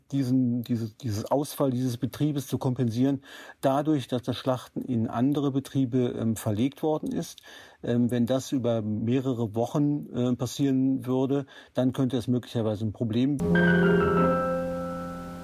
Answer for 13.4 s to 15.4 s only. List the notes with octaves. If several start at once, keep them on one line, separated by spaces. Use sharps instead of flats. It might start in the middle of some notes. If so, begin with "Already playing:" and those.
Already playing: F2 G#3
F3 G6
C3 F#6
G#3 F6
F2 E6
C4 E6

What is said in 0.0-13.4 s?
diesen, diese, dieses Ausfall dieses Betriebes zu kompensieren, dadurch, dass das Schlachten in andere Betriebe ähm, verlegt worden ist. Ähm, wenn das über mehrere Wochen äh, passieren würde, dann könnte es möglicherweise ein Problem